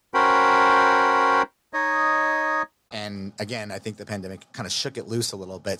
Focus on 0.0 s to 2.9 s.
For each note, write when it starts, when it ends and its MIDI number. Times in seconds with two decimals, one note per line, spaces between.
0.14 1.43 61
0.14 1.43 66
0.14 1.43 70
0.14 1.43 72
0.14 1.43 79
0.14 1.43 83
1.73 2.62 63
1.73 2.62 73
1.73 2.62 75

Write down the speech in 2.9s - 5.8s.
And again, I think the pandemic kind of shook it loose a little bit.